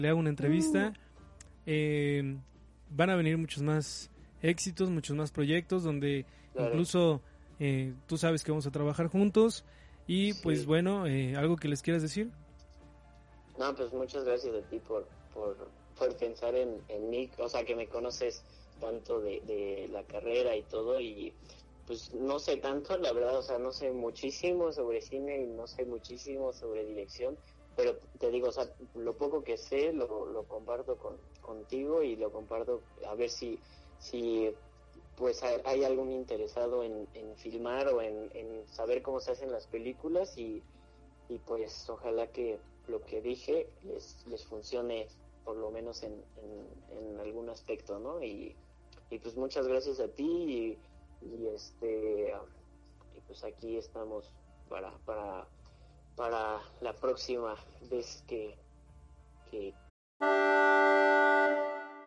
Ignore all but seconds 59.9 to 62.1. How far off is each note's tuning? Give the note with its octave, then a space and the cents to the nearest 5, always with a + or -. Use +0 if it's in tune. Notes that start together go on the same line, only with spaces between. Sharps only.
D4 +0 G4 +0 E5 +0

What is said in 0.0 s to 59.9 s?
le hago una entrevista. Mm. Eh, van a venir muchos más éxitos, muchos más proyectos donde incluso eh, tú sabes que vamos a trabajar juntos. Y pues bueno, ¿algo que les quieras decir? No, pues muchas gracias a ti por, por, pensar en, en mí, o sea, que me conoces tanto de, de la carrera y todo. Y pues no sé tanto, la verdad, o sea, no sé muchísimo sobre cine y no sé muchísimo sobre dirección, pero te digo, o sea, lo poco que sé lo, lo comparto con, contigo y lo comparto a ver si, si pues hay, algún interesado en, en filmar o en, en, saber cómo se hacen las películas y, y pues ojalá que lo que dije les, les funcione por lo menos en, en, en algún aspecto, ¿no? Y, y pues muchas gracias a ti y, este y pues aquí estamos para para para la próxima vez que, que,